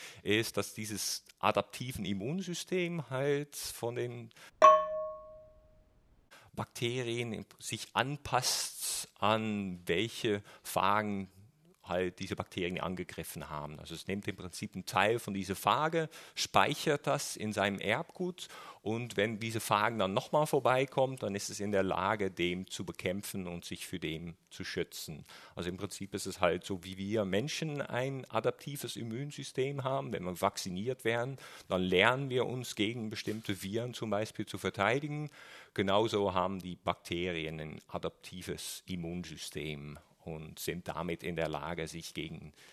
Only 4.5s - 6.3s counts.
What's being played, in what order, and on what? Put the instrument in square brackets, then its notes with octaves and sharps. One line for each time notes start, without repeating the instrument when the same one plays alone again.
[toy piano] D#5 C#6